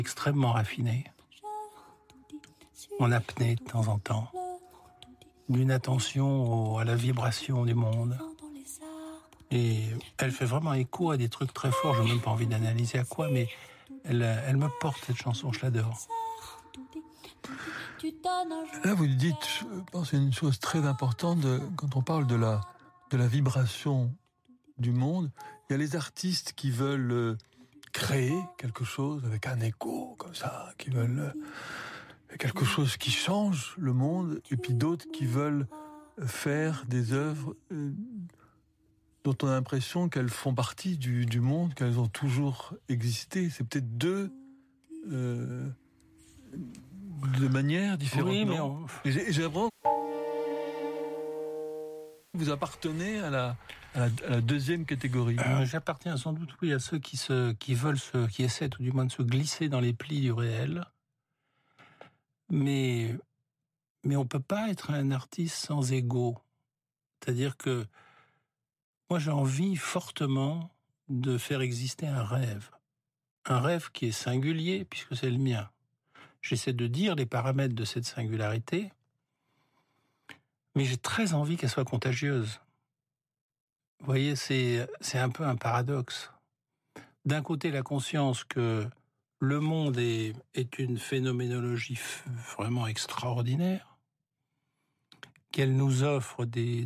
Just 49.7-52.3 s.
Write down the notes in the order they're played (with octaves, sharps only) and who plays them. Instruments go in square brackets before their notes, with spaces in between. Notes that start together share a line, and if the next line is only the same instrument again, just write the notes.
[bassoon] D#3 [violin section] D4 A#4 [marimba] D5 G#5 A5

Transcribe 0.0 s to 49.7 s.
extrêmement raffinée, en apnée de temps en temps, d'une attention au- à la vibration du monde. Et elle fait vraiment écho à des trucs très forts. Je n'ai même pas envie d'analyser à quoi, mais elle, elle me porte cette chanson. Je l'adore. Là, vous dites, je pense, une chose très importante quand on parle de la, de la vibration du monde. Il y a les artistes qui veulent euh, créer quelque chose avec un écho, comme ça, qui veulent euh, quelque chose qui change le monde, et puis d'autres qui veulent faire des œuvres euh, dont on a l'impression qu'elles font partie du, du monde, qu'elles ont toujours existé. C'est peut-être deux euh, de manières différentes. Oui, mais on- J'ai l'impression